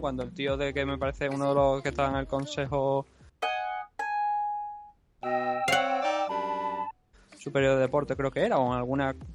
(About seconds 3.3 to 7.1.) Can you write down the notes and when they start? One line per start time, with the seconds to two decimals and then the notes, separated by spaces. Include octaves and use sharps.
3.42 D#5 F#5 G#5
3.99 G#5
5.23 B2 D#5 G5 E6
5.68 C4 C#5 F5 F#5
6.02 D#4 D5
6.29 F#2 G3 D4 A5 B5